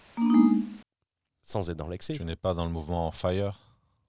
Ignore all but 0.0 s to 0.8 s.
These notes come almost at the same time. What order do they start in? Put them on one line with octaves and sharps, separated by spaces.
A#3 D4 B3 D#4 G#3